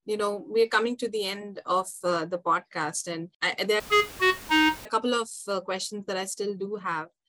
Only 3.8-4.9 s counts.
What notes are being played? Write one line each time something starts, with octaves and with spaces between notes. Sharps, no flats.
G#4
F#4
D#4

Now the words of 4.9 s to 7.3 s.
a couple of uh, questions that i still do have.